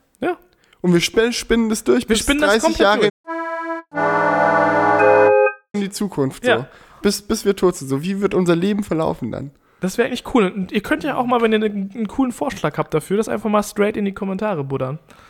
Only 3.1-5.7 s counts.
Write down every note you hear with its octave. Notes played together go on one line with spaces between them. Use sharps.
E4
G#2 E3 D4
G#4 C5 G#5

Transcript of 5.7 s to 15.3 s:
in die Zukunft. So. Ja. bis, bis wir tot sind. So, wie wird unser Leben verlaufen dann? Das wäre eigentlich cool. Und ihr könnt ja auch mal, wenn ihr einen, einen coolen Vorschlag habt dafür, das einfach mal straight in die Kommentare buddern.